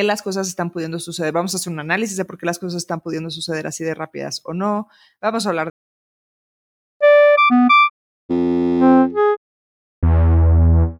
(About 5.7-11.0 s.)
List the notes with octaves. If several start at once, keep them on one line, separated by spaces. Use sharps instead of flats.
D5
D6
B3
D6
F2
C4
G#4
E2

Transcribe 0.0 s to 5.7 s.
las cosas están pudiendo suceder. Vamos a hacer un análisis de por qué las cosas están pudiendo suceder así de rápidas o no. Vamos a hablar